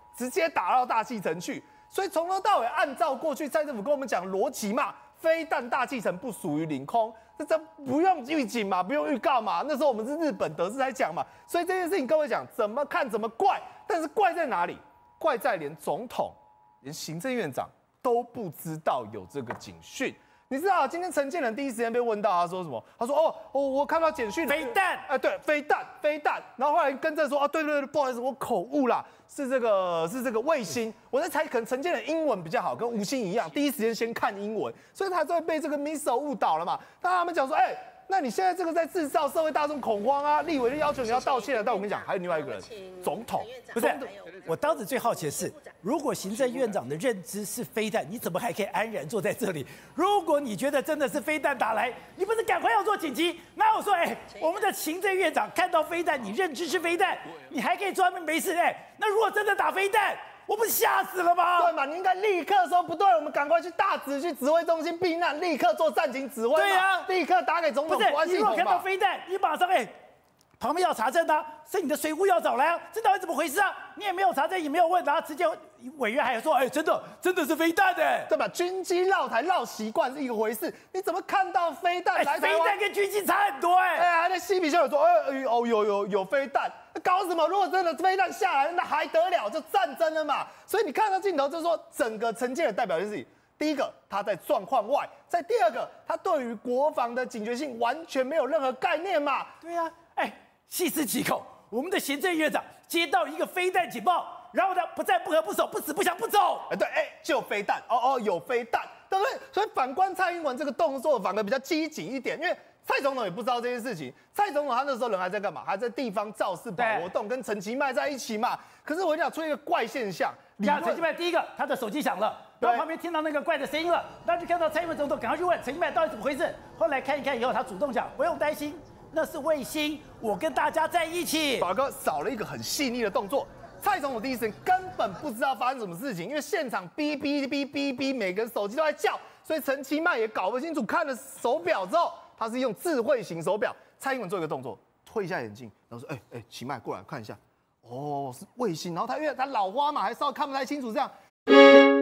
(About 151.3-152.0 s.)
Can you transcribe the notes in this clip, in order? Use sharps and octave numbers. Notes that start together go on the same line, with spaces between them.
C#4 G#4 C#5